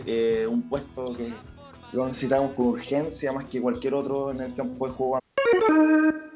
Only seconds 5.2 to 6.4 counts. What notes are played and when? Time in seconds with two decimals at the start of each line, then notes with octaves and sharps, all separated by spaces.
5.38 C#5
5.45 A#4
5.53 F#4
5.61 A4
5.69 D#4